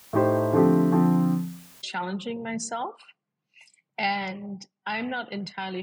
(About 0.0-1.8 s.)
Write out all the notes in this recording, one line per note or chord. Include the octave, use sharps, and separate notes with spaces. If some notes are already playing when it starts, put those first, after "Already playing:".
A2 A3 D#4 G4 C5
D3 F3 A3 C4 G4
D3 F3 C4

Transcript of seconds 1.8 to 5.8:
challenging myself, and I'm not entirely